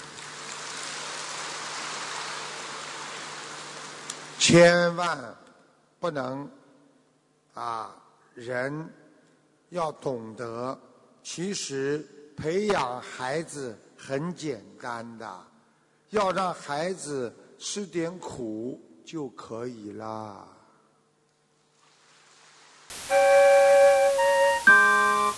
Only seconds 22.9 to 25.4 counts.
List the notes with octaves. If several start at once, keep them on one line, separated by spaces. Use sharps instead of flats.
C#5 G5
A#5
G#3 D6 G6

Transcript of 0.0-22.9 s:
千万不能。啊，人要懂得，其实培养孩子很简单的，要让孩子吃点苦就可以啦。